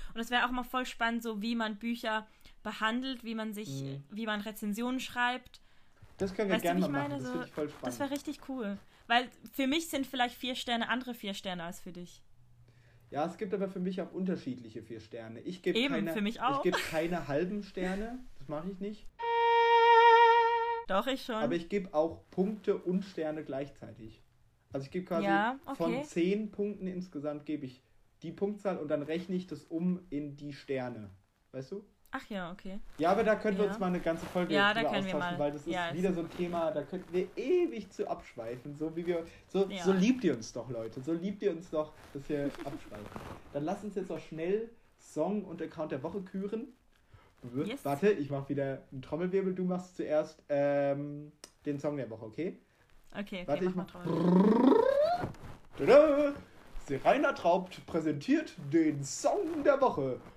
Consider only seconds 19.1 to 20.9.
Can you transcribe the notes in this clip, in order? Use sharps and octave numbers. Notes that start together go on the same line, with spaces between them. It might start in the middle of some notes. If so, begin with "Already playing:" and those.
A#4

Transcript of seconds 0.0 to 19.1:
Und es wäre auch mal voll spannend, so wie man Bücher behandelt, wie man sich, Mhm. wie man Rezensionen schreibt. Das können wir Weißt gerne mal machen, das voll Das wäre richtig cool. Weil für mich sind vielleicht vier Sterne andere vier Sterne als für dich. Ja, es gibt aber für mich auch unterschiedliche vier Sterne. Ich gebe keine, für mich auch. Ich gebe keine halben Sterne, das mache ich nicht.